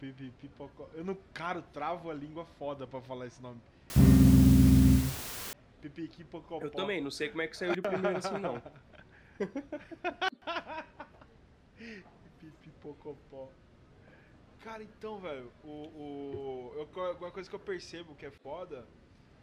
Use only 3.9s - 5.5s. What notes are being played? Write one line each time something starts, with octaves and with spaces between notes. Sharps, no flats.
C#2 F#2 C3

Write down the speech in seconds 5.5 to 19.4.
Pipipipocó. Eu também, não sei como é que saiu de primeiro assim, não. Pipipocopó. Cara, então, velho, o, o, eu, uma coisa que eu percebo que é foda